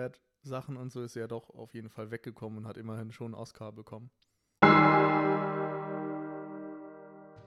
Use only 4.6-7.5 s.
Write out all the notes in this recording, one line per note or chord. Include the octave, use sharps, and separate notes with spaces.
D#3 G3 G#5 C6 E6 C7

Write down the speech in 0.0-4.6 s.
Superbad-Sachen und so ist er doch auf jeden Fall weggekommen und hat immerhin schon einen Oscar bekommen.